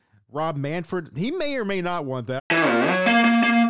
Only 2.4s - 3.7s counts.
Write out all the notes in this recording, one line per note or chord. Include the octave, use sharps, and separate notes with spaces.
E3
A#2
F#3
A#3
A#3
A#3